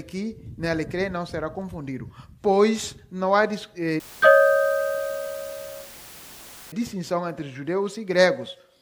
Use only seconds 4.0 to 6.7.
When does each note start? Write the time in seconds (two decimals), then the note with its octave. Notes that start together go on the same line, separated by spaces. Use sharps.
4.22 C#5 D#5 D#6 G6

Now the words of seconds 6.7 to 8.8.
distinção entre judeus e gregos,